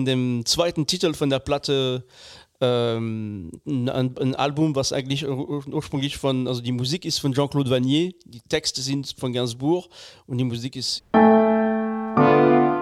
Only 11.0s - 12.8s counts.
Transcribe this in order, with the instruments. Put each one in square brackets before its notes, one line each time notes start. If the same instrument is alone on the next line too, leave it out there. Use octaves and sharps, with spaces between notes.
[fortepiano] A3 [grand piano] G5 G#5
[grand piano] D3 F#5 D6 [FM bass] B3 [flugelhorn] F4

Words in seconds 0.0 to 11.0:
dem zweiten Titel von der Platte ähm, ein, ein, Album, was eigentlich ursprünglich von, also die Musik ist von Jean-Claude Vanier, die Texte sind von Gainsbourg und die Musik ist,